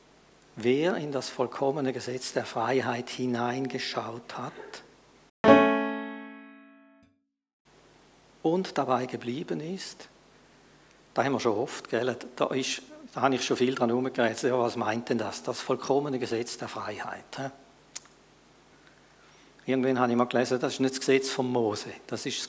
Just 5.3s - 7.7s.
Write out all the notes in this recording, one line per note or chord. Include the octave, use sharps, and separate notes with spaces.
A3 C#4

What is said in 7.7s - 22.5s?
und dabei geblieben ist, da haben wir schon oft, gell? Da, ist, da habe ich schon viel dran herumgeredet. Ja, was meint denn das? Das vollkommene Gesetz der Freiheit. He? Irgendwann habe ich mal gelesen, das ist nicht das Gesetz von Mose, das ist das